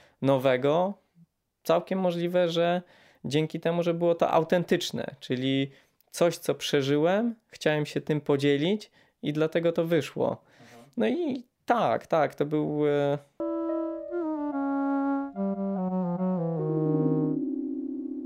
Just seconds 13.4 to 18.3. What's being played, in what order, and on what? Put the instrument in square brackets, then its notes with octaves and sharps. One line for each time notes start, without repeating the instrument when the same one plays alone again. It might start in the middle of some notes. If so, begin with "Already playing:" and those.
Already playing: [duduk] E4 [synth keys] D5
[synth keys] D#5
[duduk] F4
D#4
D4
[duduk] C#4 [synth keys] F5
[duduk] G3 [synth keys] F5
[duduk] G3
[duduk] F#3 [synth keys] F#5
[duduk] F#3
F3
[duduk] F#3 [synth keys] F5
[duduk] E3 [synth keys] C5
[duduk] D#3 [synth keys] F#4
[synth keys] E4
D#4
D4
C#4
C4
D4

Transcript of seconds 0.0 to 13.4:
nowego. Całkiem możliwe, że dzięki temu, że było to autentyczne, czyli coś, co przeżyłem, chciałem się tym podzielić i dlatego to wyszło. No i tak, tak, to był e,